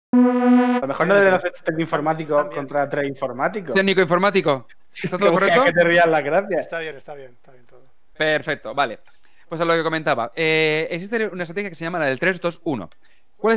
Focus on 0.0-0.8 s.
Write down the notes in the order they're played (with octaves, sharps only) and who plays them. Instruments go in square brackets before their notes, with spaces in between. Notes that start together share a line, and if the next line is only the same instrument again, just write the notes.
[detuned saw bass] B3